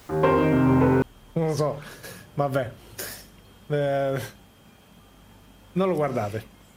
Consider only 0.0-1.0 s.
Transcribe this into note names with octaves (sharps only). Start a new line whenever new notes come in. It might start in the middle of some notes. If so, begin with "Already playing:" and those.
D#2
F2 A#4 C5
D#3
C3
F1
A4 B4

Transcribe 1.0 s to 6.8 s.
non lo so, vabbè. Eh, non lo guardate.